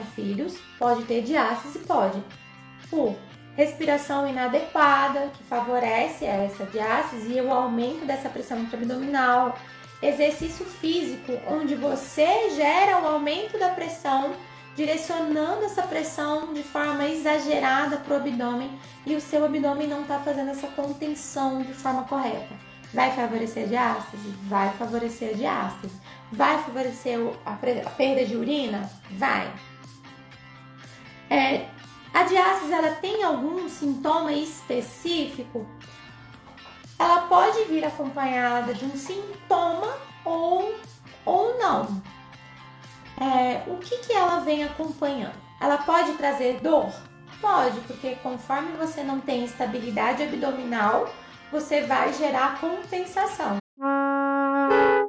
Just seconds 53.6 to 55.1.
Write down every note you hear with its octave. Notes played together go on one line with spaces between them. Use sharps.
C#4
G#4 A4 B4